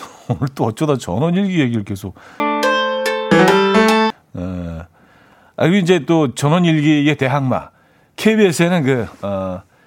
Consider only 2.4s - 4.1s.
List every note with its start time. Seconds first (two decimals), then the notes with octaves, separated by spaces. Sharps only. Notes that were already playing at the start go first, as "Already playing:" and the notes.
Already playing: A3 D4
2.63 C5
3.06 A4
3.31 E3
3.39 F#3
3.48 G3 A4
3.74 A3
3.88 A4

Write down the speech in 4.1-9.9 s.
에. 아, 그리고 이제 또 전원일기의 대항마. KBS에는 그, 어,